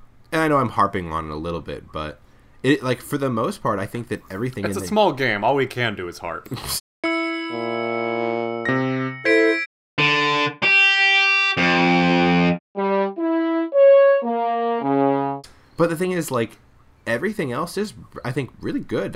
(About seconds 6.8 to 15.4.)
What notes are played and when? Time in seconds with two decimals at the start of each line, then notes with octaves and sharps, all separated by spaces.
7.04 E4 E6 C#7
7.52 A#2
8.65 C3 A#6
9.25 E4 A4 C5 G#6 B6 D7
9.98 D3
10.63 G4
11.57 F2
12.76 G3
13.18 E4
13.73 C#5
14.23 A#3
14.81 C#3